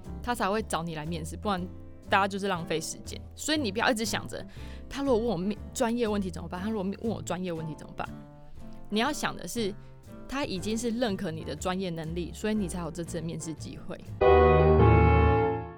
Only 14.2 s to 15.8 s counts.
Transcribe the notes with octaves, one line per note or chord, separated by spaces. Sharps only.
D#2 F#4 G4 B4 D#5
G4
A2 E3 C#4 F4 A4